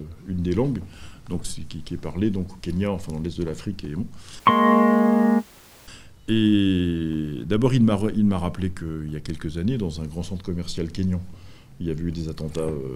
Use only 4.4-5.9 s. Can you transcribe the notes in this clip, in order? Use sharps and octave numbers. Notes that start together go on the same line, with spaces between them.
G#3 A#3 C6 C#6